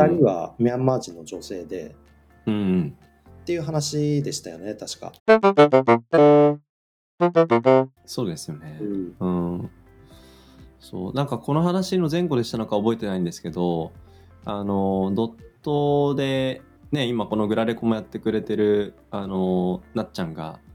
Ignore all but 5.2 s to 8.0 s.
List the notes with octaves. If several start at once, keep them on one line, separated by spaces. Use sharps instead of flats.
A3
G3
D3
C3
A#2
E3
D3
F3
E3
A#2
C3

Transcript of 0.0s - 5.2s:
2人はミャンマー人の女性で、うん。っていう話でしたよね、確か。